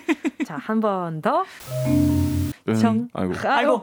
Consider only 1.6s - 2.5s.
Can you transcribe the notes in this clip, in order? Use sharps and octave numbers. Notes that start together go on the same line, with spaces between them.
C3 D#5
F2 A#3 C4 D4
F#2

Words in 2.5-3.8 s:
응. 정. 아이고. 아이고.